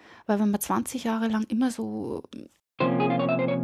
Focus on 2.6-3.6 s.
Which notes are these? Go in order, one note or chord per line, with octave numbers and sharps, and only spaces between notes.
C3 F3 A#3 C#4 C5
G#4
F4
C#5
E5
C5
C#5